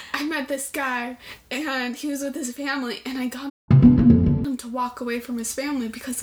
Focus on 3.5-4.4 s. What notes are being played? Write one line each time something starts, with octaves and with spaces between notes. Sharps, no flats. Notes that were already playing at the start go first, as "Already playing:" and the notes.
C3
B3 D4
D#2 A#3
F2
D3